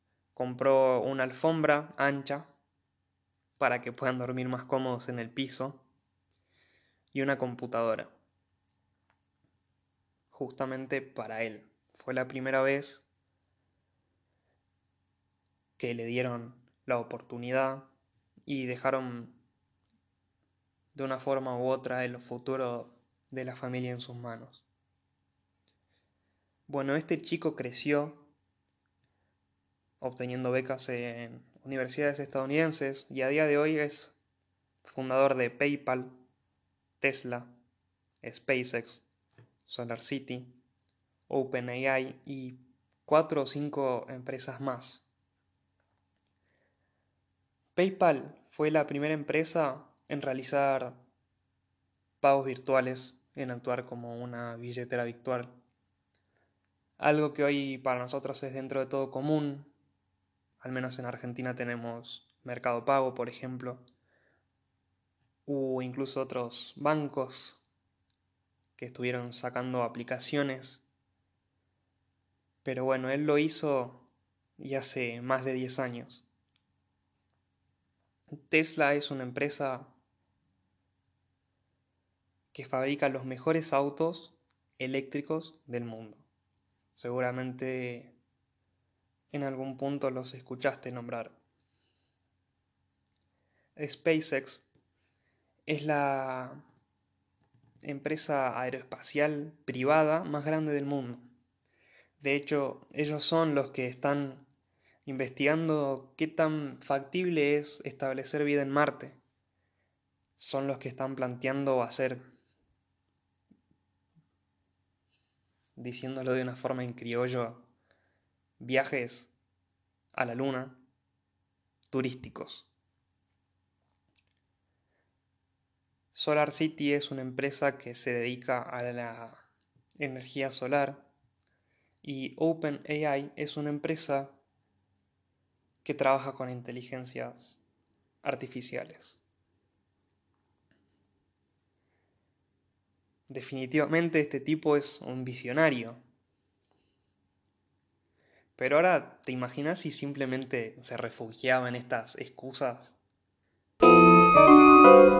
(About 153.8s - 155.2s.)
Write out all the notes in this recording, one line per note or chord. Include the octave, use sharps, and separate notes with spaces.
F3 B3 E4 A4 D#6
D3 D#4 D5
D4 F#4 C6 D6
G3 B4 C5 F5